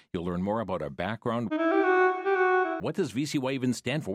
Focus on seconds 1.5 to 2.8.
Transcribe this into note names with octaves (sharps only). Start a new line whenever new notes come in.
D#4
E4
G4
F#4
G4
F#4
E4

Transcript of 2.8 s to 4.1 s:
What does VCY even stand for?